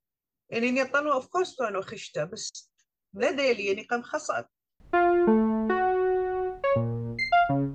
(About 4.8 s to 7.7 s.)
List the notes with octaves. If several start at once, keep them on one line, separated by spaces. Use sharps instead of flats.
F4
A3
F#4
C#5
A#2
C7
F5
C#3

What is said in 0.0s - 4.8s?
يعني نيطلوا اوف كورس كانوا خشتا بس ديلي يعني قام خاصة